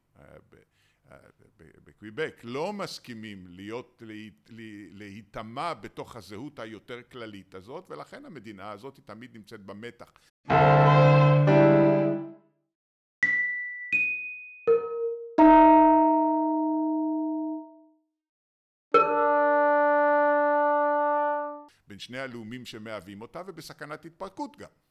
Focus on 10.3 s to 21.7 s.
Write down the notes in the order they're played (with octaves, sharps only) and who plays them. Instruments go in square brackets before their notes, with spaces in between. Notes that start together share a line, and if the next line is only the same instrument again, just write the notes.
[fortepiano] C2 [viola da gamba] D3 [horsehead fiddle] A4 C5
[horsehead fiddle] C5
[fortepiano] G3 D4 [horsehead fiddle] G#3 E4
[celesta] B6
D#7
A#4
[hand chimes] D#4 E5 A#5
[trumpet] D4 [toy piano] A#4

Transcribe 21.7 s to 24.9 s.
בין שני הלאומים שמהווים אותה, ובסכנת התפרקות גם,